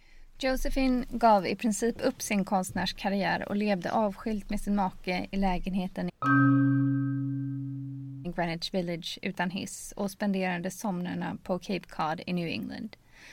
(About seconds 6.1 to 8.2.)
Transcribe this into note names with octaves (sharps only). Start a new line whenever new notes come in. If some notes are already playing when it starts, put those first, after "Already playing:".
C3 C#4 G6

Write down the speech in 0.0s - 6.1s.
Josephine gav i princip upp sin konstnärskarriär och levde avskilt med sin make i lägenheten